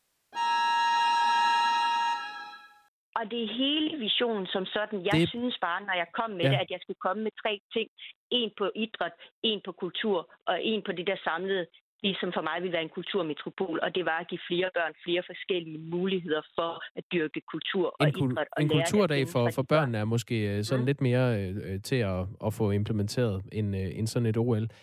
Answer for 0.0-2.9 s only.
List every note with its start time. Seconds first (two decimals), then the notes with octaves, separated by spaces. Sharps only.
0.36 G#5 A#5 E6